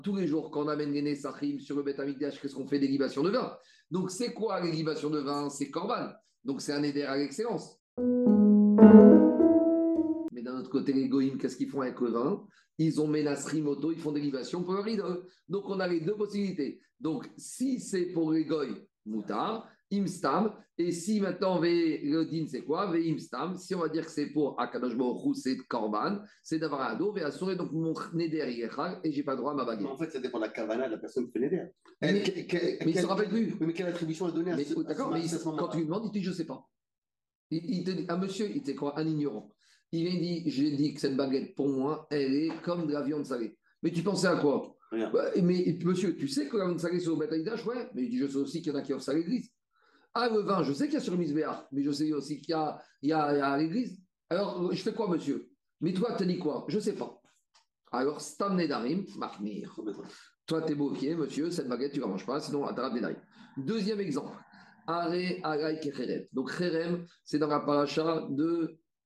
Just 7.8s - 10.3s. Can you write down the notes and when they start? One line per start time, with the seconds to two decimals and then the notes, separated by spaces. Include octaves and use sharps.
7.98 B3
8.26 G#3
8.78 A3
8.82 G#3
8.90 A3
8.97 B3
9.11 D#4
9.39 E4
9.96 D#4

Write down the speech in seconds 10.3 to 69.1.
Mais d'un autre côté, les Goïms, qu'est-ce qu'ils font avec le vin? Ils ont Ménasri Moto, ils font des pour leur idole. Donc, on a les deux possibilités. Donc, si c'est pour les Goïms, Moutar, Imstam. Et si maintenant, le din, c'est quoi? Imstam. Si on va dire que c'est pour Akadosh Baruch c'est Korban, c'est d'avoir un dos, assurer donc mon Neder et j'ai pas droit à ma baguette. En fait, ça dépend de la Kavana de la personne qui fait Neder. Mais, mais il ne se rappelle plus. Mais quelle attribution elle donnée à ce D'accord, mais quand tu lui demandes, il te dit Je ne sais pas. Il, te dit Un monsieur, il était quoi? Un ignorant. Il vient dit J'ai dit que cette baguette, pour moi, elle est comme de la viande salée. Mais tu pensais à quoi? Mais monsieur, tu sais que la viande salée sur le bétail Ouais, mais il dit Je sais aussi qu'il y en a qui offrent ça à l'église. Ah, le vin, je sais qu'il y a sur Misbéach, mais je sais aussi qu'il y a, il y a, à l'église. Alors, je fais quoi, monsieur? Mais toi, tu dis quoi? Je ne sais pas. Alors, Stam Nedarim, Mahmir. Toi, tu es bloqué, monsieur, cette baguette, tu ne la manges pas, sinon, Atarab Nedarim. Deuxième exemple. Are, Arai, Kecherem. Donc, Kherem, c'est dans la paracha de